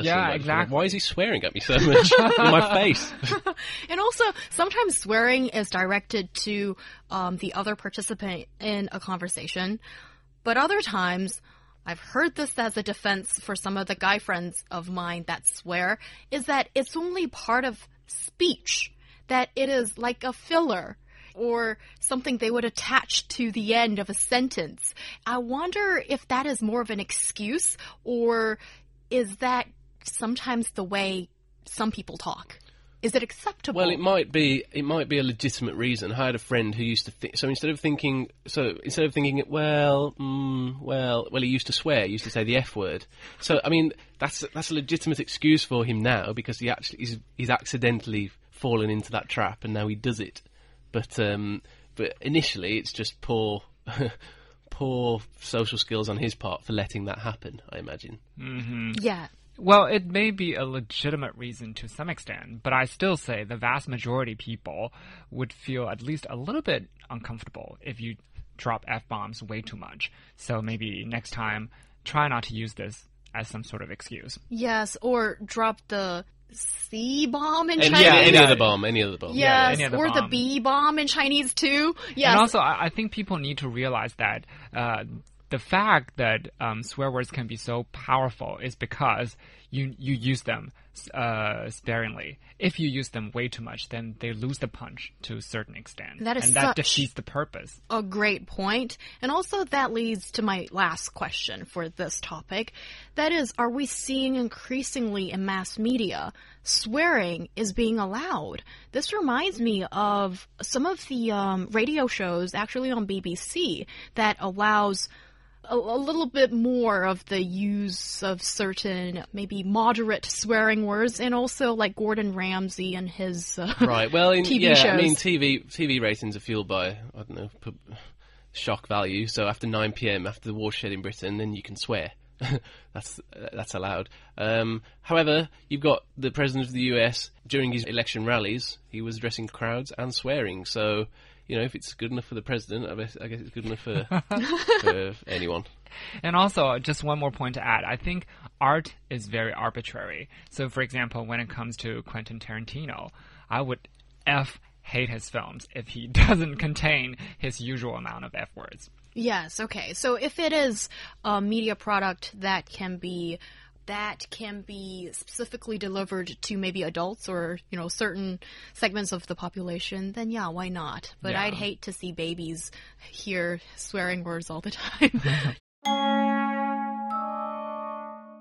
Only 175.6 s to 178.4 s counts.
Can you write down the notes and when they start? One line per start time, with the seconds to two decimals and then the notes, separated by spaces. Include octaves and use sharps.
175.85 A3 C#4 G#5
177.10 D4 D#5 C#6 E6